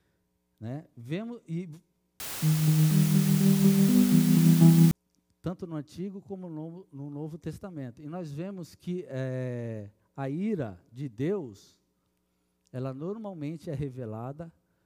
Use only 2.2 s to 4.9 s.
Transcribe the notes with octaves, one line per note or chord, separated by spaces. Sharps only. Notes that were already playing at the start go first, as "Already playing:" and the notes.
D#3
D#3
G3
G3
G3
G3
B3
E3
E3
E3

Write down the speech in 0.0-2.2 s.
Né? Vemos, e